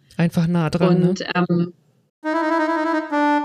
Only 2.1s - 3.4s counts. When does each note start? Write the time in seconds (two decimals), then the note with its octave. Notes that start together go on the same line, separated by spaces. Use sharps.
2.24 D#4
2.33 E4
2.41 D#4
2.49 E4
2.58 D#4
2.67 E4
2.75 D#4
2.84 E4
2.93 D#4
3.12 D4